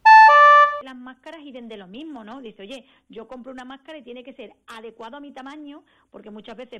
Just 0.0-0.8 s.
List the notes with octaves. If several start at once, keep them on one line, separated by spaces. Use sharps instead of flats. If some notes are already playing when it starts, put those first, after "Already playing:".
A5
D5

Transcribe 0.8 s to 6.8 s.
las máscaras y de lo mismo, ¿no? Dice, oye, yo compro una máscara y tiene que ser adecuado a mi tamaño, porque muchas veces